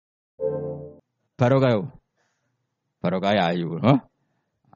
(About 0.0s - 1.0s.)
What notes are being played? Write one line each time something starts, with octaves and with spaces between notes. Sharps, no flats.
F2 D3 A3 A4 C5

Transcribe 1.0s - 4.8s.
Barokah. Barokah ya ayu, no?